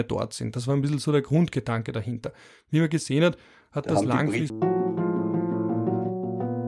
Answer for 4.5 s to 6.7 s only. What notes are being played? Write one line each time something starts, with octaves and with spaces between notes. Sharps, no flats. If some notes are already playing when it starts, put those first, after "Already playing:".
Already playing: A2
F3 F#3 F#4
A2
F3 G#3 F4
A2
F3
A2
A#2
F#3
F#3
A#2
A#2 B3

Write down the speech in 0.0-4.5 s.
dort sind? Das war ein bisschen so der Grundgedanke dahinter. Wie man gesehen hat, hat da das haben langfristig.